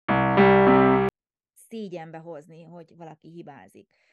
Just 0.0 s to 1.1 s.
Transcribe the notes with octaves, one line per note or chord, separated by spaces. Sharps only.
C2
C2 G3
C3